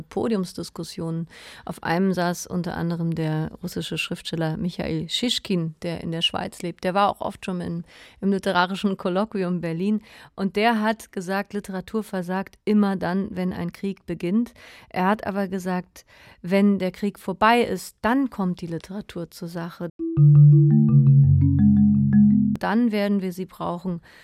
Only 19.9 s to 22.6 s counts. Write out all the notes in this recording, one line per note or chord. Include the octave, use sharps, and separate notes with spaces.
E4
D3
D3
E4
A3
C#3
C#3
F#2
C#4
G#3
G#3
C#3
G#3
B3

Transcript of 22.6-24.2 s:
Dann werden wir sie brauchen,